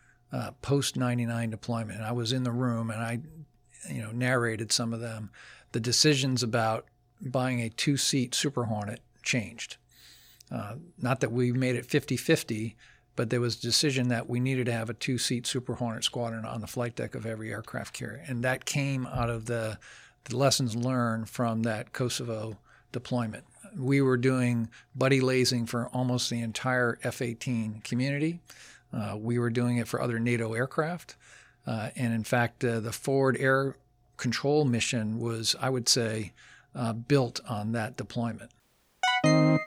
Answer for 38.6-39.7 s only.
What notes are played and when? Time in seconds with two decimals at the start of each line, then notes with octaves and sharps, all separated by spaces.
39.03 F#5 B5
39.24 D#3 C4 D#5 C7